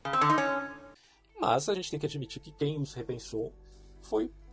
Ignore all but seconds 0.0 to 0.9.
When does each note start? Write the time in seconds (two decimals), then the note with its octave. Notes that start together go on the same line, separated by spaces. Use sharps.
0.05 C#3
0.13 C4
0.21 D3
0.30 D#4
0.38 C#4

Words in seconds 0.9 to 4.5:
mas a gente tem que admitir que quem os repensou foi